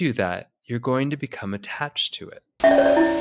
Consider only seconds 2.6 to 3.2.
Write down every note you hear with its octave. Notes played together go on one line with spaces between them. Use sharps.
C#4 E5
D5
C#5
D5
E4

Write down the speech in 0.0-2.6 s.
you that, you're going to become attached to it.